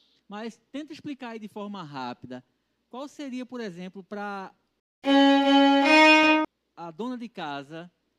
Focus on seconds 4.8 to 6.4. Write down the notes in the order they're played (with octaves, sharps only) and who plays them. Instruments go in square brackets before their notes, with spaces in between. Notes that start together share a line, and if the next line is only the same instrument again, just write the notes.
[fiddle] C#4
C#4
D#4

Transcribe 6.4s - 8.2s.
a dona de casa